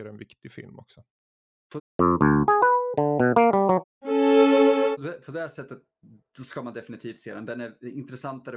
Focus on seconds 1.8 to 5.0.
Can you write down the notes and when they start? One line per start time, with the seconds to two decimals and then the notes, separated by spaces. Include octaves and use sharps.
1.99 F2
2.21 D2
2.48 G#4
2.62 B4
2.98 D3
3.20 B2
3.36 A#3
3.53 G3
3.69 F#3
4.08 C#4 A4